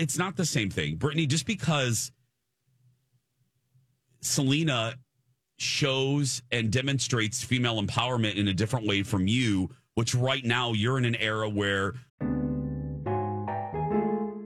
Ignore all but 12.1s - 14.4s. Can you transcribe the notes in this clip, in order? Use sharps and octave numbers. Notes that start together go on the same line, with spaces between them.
D2 C3 G#3 B3 D4
G#2 F#4 C#5 F5 G#5 C6
B4 D5 E5 G5 G#5 A#5
D#2 G#4 G#5
G#3 A3 F4 G#4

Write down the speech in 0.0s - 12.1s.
It's not the same thing, Britney. Just because Selena shows and demonstrates female empowerment in a different way from you, which right now you're in an era where